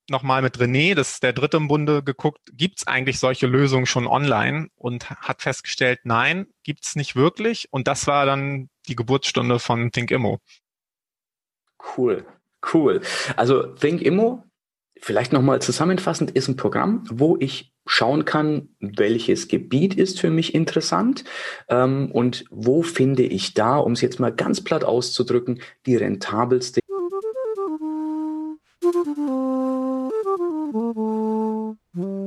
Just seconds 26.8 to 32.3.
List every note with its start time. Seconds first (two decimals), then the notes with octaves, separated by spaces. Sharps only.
26.89 G4
26.99 F4
27.11 G4
27.23 A4
27.34 C5
27.45 A4
27.56 G4
27.68 D#4
27.80 D#4
28.82 F4
28.93 F4
29.05 D4
29.16 D4
29.28 C4
30.10 A4
30.24 G4
30.38 F4
30.51 D#4
30.66 D4
30.73 A3
30.80 A#3
30.95 A3
31.94 F3
32.03 G3